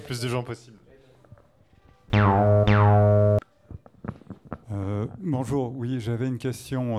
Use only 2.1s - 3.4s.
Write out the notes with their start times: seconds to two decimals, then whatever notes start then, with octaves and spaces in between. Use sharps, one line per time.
2.13 G#2
2.25 G2
2.38 G#2
2.67 G#2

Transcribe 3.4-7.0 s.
Euh, bonjour, oui, j'avais une question